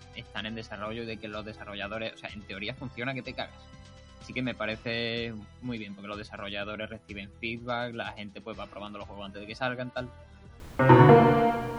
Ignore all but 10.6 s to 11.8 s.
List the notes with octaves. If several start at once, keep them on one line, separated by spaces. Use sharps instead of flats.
C3
B2
D3
A#3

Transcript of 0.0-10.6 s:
están en desarrollo y de que los desarrolladores, o sea, en teoría funciona que te cagas. Así que me parece muy bien, porque los desarrolladores reciben feedback, la gente pues va probando los juegos antes de que salgan, tal.